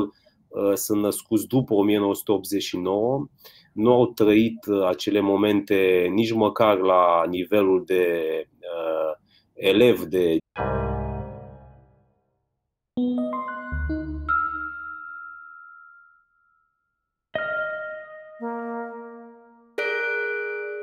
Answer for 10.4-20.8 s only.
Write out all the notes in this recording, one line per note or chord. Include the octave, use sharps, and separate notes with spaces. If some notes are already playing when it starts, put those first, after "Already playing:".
C2 G#2 G3 B4 G#5
B3
D#5
C6
F#6
D2
D#4
E6 F6
D#5 F6
A#3
G#4 A#4 D5 F#6 D7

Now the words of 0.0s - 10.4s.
uh, sunt născuți după 1989, nu au trăit acele momente nici măcar la nivelul de uh, elev de